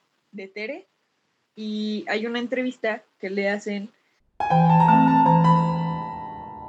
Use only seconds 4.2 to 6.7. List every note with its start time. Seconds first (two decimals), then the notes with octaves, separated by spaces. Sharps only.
4.40 G#5
4.50 E3 G5
4.70 A5
4.80 A#5
4.88 A3 A5
4.93 C4
5.08 A5
5.26 E3 A#5
5.44 B5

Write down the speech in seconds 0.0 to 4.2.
de Tere. Y hay una entrevista que le hacen